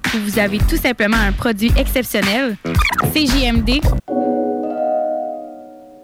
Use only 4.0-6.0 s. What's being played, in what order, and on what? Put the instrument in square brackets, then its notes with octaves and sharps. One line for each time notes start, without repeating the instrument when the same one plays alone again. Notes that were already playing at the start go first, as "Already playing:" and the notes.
[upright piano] B3 D#4 G#4 C#5 [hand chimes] F#5
[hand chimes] D#5
F5
F#5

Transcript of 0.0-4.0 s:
Ou vous avez tout simplement un produit exceptionnel? CJMD,